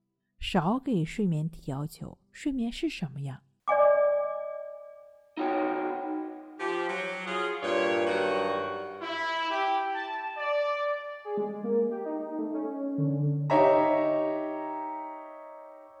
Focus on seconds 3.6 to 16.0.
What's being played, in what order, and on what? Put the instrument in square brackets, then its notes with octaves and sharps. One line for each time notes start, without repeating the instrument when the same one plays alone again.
[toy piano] D5 D#5 G#5 D6
[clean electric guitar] D#4 F#4 C#5 G5
[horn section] F3 G4
F#3
F4 F#4 G#4
[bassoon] G2 [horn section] A#2 C#5
[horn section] D#3 F#3 F#4
[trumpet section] E4
G4
A5
D5
[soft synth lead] G#4
G#3
A#3
G4
D#4
A3
C#4
D3
[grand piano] D#4 G4 C#5 E5 A#5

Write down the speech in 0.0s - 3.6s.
少给睡眠提要求，睡眠是什么样